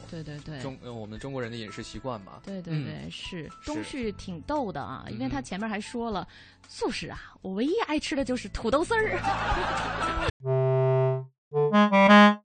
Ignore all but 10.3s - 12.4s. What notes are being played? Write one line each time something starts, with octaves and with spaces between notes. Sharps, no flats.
C3
D3
G#3
G3
G#3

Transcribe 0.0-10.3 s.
对对对。中，我们中国人的饮食习惯嘛。对对对，是。东旭挺逗的啊，因为他前面还说了，素食啊，我唯一爱吃的就是土豆丝儿。